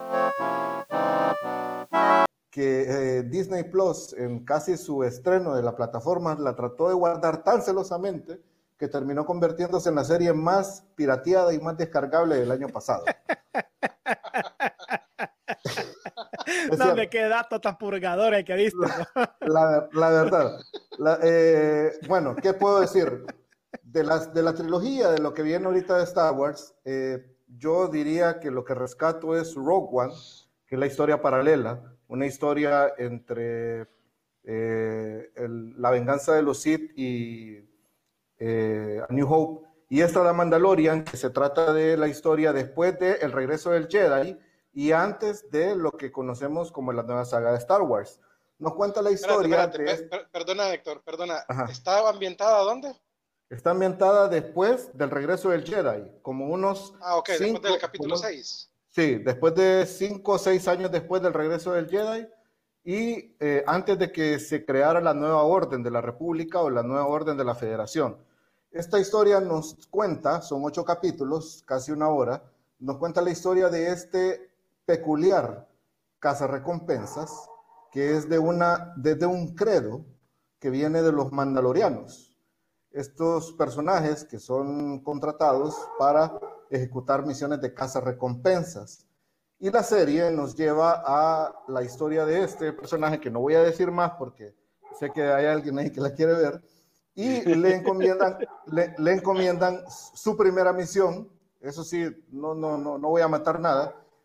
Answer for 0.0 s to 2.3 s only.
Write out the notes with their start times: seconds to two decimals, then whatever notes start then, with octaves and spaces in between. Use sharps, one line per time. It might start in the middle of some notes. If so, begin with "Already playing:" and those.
Already playing: F3 A3 C4
0.13 C#5
0.38 C3 F3 A#3 C#4 E4
0.90 C#3 E3 G#3 C4 D#4 D5
1.42 B2 F#3 B3 D4
1.92 F#3 A3 C#4 E4 E5
2.02 D#5
2.09 E5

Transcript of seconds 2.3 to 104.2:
que eh, Disney Plus, en casi su estreno de la plataforma, la trató de guardar tan celosamente que terminó convirtiéndose en la serie más pirateada y más descargable del año pasado. no me qué dato tan purgadores que visto. La, la, verdad. Eh, bueno, ¿qué puedo decir? De, las, de la trilogía, de lo que viene ahorita de Star Wars, eh, yo diría que lo que rescato es Rogue One, que es la historia paralela, una historia entre eh, la venganza de los Sith y eh, New Hope. Y esta la Mandalorian, que se trata de la historia después del el regreso del Jedi y antes de lo que conocemos como la nueva saga de Star Wars. Nos cuenta la historia. perdona, Héctor, perdona. ¿Está ambientada dónde? Está ambientada después del regreso del Jedi, como unos. Ah, ok, después del capítulo 6. Sí, después de cinco o seis años después del regreso del Jedi y eh, antes de que se creara la nueva orden de la República o la nueva orden de la Federación. Esta historia nos cuenta, son ocho capítulos, casi una hora, nos cuenta la historia de este peculiar cazarrecompensas que es de una, desde un credo que viene de los mandalorianos. Estos personajes que son contratados para ejecutar misiones de caza recompensas. Y la serie nos lleva a la historia de este personaje, que no voy a decir más porque sé que hay alguien ahí que la quiere ver, y le encomiendan, le, encomiendan su primera misión, eso sí, no, no, no, no voy a matar nada,